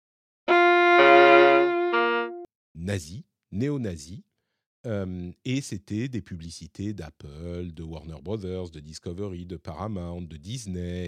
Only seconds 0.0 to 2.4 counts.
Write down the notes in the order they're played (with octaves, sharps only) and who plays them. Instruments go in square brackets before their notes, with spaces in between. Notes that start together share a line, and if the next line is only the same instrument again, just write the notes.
[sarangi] F4
[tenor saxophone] C#3
A#3